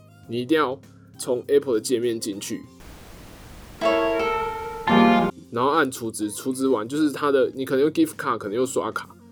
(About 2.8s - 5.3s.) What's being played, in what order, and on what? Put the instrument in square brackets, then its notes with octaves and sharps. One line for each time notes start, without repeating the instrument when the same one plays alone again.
[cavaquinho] E4 A4 C#5 [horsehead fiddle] A#4
[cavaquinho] A4
[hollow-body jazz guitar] F3 A#3 A5 [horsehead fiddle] G3 G#3 [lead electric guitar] F4